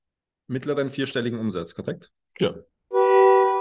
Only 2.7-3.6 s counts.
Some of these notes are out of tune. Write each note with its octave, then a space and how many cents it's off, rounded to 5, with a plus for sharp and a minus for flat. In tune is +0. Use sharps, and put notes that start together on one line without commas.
G4 -35 B4 -15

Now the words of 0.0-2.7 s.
mittleren vierstelligen Umsatz, korrekt? Ja.